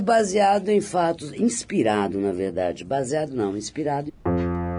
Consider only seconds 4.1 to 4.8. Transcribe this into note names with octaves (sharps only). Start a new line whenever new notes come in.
F2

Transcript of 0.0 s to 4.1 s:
baseado em fatos, inspirado, na verdade. Baseado não, inspirado